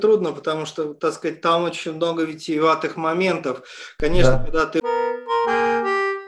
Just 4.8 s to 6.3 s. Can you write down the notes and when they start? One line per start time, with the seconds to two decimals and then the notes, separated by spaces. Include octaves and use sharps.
4.83 B3 A#4
5.29 A#4 C6
5.47 A#3 G#4 G5
5.83 G4